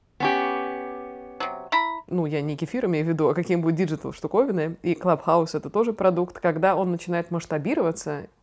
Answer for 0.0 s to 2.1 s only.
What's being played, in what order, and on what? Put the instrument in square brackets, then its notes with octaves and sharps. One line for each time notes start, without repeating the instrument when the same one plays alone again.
[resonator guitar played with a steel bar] B3 C#4 G4
[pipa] C3 F#3
E4 A#5 B5